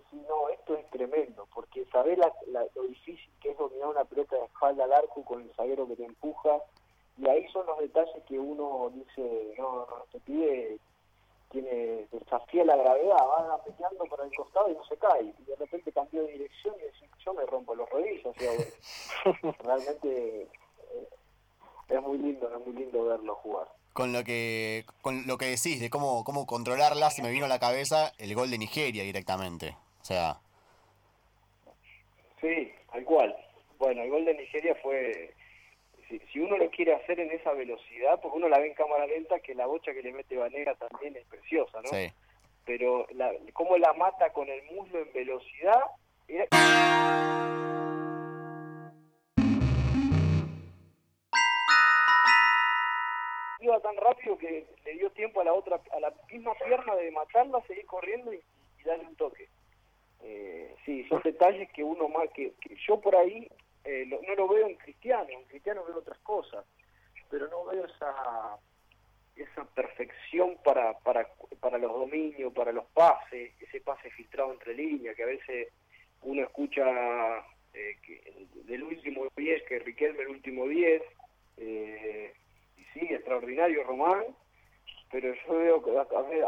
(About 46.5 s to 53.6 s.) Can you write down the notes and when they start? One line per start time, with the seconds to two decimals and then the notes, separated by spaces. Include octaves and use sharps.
46.52 D#3 A#3 F4
49.38 G#2 A3 C4 C#4
49.61 C#2 B2
49.94 C4 C#4
50.11 F#2 D#3
51.33 A#5 B5 G6 B6 C7 F7
51.68 D#6 E6 F#6 A6 A#6 D#7
52.08 B5 E6 A#6
52.25 A#5 E6 A6 B6 D#7 F7